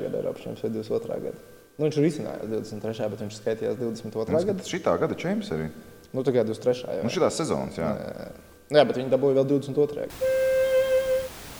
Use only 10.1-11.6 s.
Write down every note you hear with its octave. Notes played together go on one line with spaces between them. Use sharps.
C5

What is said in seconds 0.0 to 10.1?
gada Eiropas čempions vai 22. gada. Nu, viņš ir izcinājis 23. bet viņš skaitījās 22. gada. Šitā gada čempions arī. Nu, tagad 23. Jā. Nu, šitās sezonas, jā. jā. Jā, bet viņi dabūja vēl 22.